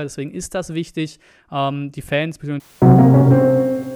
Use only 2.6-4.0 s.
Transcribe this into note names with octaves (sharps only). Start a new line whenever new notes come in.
C3 F#3
A#3
C#4
C4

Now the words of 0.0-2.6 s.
Deswegen ist das wichtig. Ähm, die Fans, bzw.